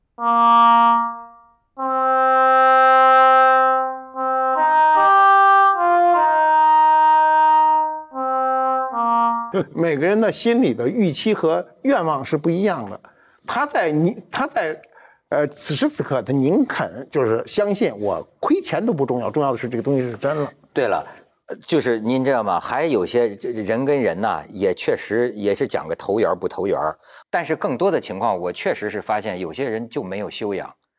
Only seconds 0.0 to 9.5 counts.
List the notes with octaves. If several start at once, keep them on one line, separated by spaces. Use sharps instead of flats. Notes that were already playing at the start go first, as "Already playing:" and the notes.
A#3
C4
C4
D#4
G4
F4
D#4
C4
A#3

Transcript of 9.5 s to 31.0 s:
每个人的心里的预期和愿望是不一样的。他在你他在呃此时此刻，他宁肯就是相信我亏钱都不重要，重要的是这个东西是真了。对了，呃就是您知道吗？还有些人跟人呐，也确实也是讲个投缘不投缘。但是更多的情况，我确实是发现有些人就没有修养，